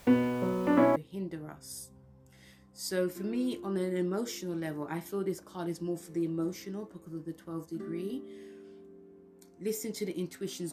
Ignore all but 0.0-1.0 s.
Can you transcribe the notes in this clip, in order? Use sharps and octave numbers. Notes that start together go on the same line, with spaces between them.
B2 B3
F#3
D4
B2 C#4 E4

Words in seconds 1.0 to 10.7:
hinder us. So for me, on an emotional level, I feel this card is more for the emotional because of the 12 degree. Listen to the intuition is